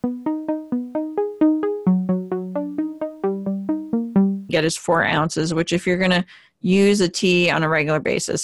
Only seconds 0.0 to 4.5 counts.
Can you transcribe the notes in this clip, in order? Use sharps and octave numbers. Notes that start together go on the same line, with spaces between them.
B3
D#4
D#4
B3
D#4
G#4
D#4
G#4
F#3
F#3
F#3
D4
D#4
D#4
G3
G3
D#4
A#3
G3